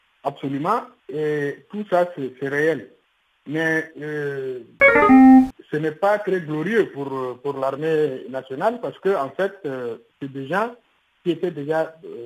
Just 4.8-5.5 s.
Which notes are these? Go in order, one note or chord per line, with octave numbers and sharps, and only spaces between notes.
C#5
A#4
D4
G#4
C4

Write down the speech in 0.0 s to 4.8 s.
absolument. Et tout ça, c'est réel. Mais euh,